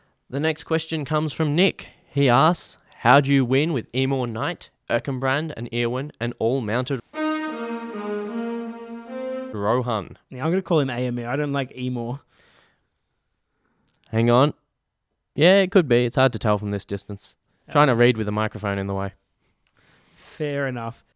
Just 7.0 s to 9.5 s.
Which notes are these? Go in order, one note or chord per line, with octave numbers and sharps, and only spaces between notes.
D#4
A#3
G#3
A#3
A#3
C4